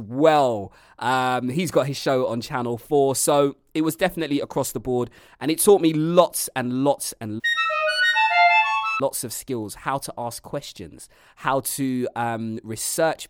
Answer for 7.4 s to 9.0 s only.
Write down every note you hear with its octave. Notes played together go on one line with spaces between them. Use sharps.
A#6
E6
D#5
F#6
A#6
A5
F5
A5
C#6
E6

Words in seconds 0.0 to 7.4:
well. Um, he's got his show on Channel 4. So it was definitely across the board and it taught me lots and lots and